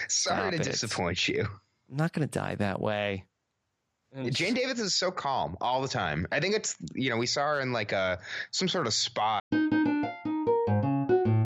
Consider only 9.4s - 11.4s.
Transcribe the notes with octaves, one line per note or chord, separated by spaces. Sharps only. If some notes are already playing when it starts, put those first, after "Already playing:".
D#4
D#4
D4
F5
D#4
A#4
G#2
C#3
F#4
A2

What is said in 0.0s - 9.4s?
Sorry Stop to it. disappoint you. I'm not going to die that way. Jane Davis is so calm all the time. I think it's you know we saw her in like a some sort of spa